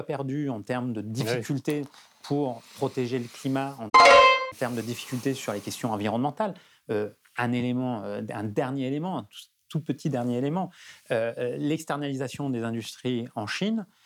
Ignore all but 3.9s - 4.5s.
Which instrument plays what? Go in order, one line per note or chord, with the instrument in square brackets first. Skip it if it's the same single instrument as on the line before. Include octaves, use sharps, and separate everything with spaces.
[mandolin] C6
F5
C#5
C5